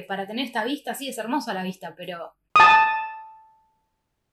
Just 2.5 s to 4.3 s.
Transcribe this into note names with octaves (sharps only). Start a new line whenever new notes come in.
A5 D#6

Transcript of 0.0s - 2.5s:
Para tener esta vista, sí, es hermosa la vista, pero